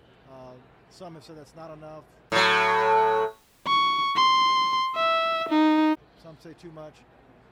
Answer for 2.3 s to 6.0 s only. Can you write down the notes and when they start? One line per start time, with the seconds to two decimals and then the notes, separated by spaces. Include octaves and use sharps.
2.32 A2 F#3
3.67 C#6
4.16 C6
4.96 E5
5.50 D#4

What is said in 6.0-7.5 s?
some say too much.